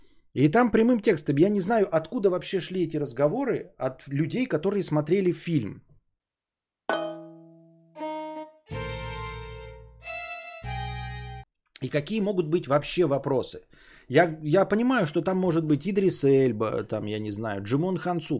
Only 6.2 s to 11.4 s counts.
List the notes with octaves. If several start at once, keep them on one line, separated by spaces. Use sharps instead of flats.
E3 D#5
D#4
A#1 A2 D#3 A4 A#4 C5
E5 F5 E6
B1 G#4 G5 A#6